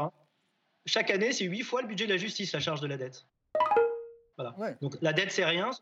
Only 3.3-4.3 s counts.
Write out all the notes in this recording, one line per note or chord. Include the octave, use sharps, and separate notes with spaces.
D#5
B5
D#6
G#5
A#4